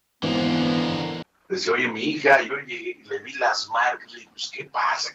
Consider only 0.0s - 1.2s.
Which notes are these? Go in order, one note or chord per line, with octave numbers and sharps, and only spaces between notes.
G#1 D3 E3 A#3 B3 C5